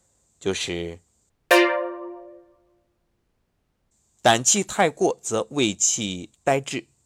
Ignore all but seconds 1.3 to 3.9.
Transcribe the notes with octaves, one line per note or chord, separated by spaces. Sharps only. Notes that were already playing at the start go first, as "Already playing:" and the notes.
F4 C5 D5 A#5